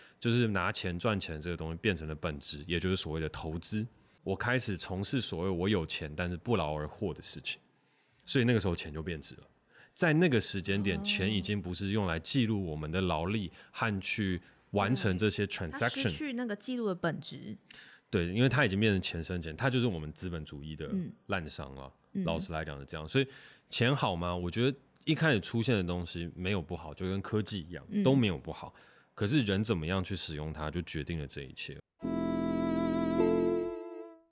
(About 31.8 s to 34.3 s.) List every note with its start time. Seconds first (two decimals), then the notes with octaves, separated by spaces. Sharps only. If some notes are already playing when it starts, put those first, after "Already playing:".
32.03 F1 E4
33.18 F4 A4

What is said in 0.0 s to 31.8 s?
就是拿钱赚钱这个东西变成了本质，也就是所谓的投资。我开始从事所谓我有钱但是不劳而获的事情，所以那个时候钱就变质了。在那个时间点，钱已经不是用来记录我们的劳力和去完成这些 transaction，失去那个记录的本质。对，因为它已经变成钱生钱，它就是我们资本主义的滥商了。嗯、老实来讲是这样，所以钱好吗？我觉得一开始出现的东西没有不好，就跟科技一样，都没有不好。嗯、可是人怎么样去使用它，就决定了这一切。